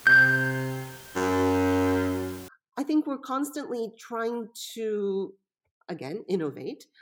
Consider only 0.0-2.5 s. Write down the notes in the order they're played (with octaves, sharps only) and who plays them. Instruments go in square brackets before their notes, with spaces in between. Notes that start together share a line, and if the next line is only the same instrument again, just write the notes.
[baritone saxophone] C3 [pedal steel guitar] G6
[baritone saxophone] F#2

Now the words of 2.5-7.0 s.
I think we're constantly trying to, again, innovate